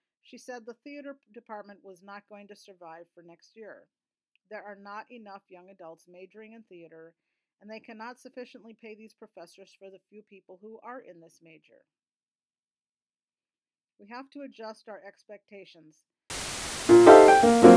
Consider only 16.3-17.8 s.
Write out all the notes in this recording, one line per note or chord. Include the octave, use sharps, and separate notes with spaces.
A#2
D#4 G4 A4 C5 E5 F5
G5
A#3
F3 F#3 A#3 C4